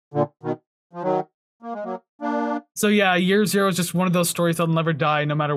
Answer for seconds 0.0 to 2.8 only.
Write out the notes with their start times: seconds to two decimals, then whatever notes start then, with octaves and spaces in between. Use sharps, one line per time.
0.14 A#2 D3
0.43 B2 D#3
0.93 F3
1.02 D#3 F#3
1.62 A#3
1.73 G#3
1.84 F#3 A#3
2.21 A#3 D4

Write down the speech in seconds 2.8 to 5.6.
So yeah, Year Zero is just one of those stories that'll never die, no matter